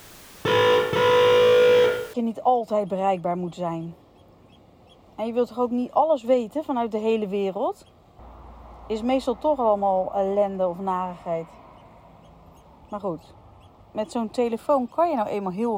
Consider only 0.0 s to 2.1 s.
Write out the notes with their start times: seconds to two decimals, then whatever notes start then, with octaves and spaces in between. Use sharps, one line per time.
0.45 A4 B4
0.93 A4 B4